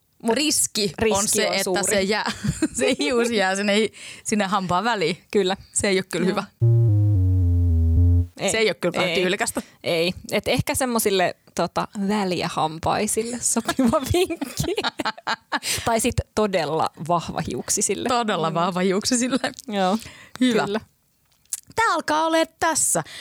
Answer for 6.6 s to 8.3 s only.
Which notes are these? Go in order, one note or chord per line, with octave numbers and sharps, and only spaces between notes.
A#2
G#2
F#2
F2
E2
F2